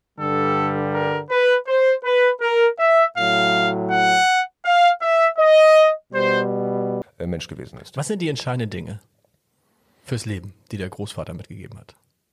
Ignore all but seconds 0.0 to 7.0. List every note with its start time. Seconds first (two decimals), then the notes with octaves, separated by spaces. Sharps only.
0.18 G2 D3 G3 A4
0.93 A#4
1.30 B4
1.67 C5
2.03 B4
2.40 A#4
2.78 E5
3.16 A2 F#3 F5
3.90 F#5
4.64 F5
5.01 E5
5.38 D#5
6.12 B2 G3 C5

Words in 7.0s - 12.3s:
äh, Mensch gewesen ist. Was sind die entscheidenden Dinge fürs Leben, die der Großvater mitgegeben hat?